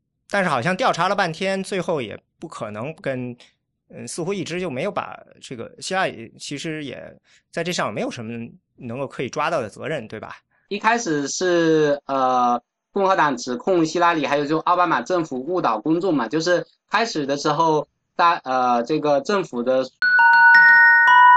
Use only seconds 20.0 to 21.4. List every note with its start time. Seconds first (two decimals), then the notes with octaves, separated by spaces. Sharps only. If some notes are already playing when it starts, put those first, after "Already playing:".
20.02 F#6
20.19 A#5
20.33 F#6
20.55 A#6
20.69 A#6
21.08 B5